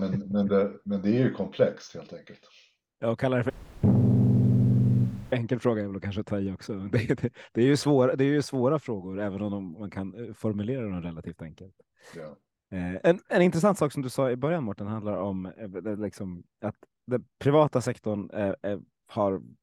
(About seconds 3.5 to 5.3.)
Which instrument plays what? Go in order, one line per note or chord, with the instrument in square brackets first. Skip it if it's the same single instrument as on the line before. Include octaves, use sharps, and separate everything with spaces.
[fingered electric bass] G#2 B2 G3 B3